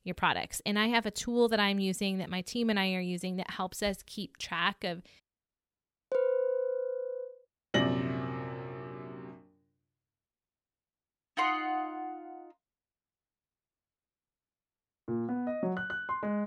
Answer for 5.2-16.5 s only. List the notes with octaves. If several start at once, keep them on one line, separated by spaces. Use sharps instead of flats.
B4 C5
A#1 F#2 C3 D5 A#6 F#7
D#4 F4 F#5 C6
A#2
B3
D#5
F#3
F#6
F#6
C6
G#3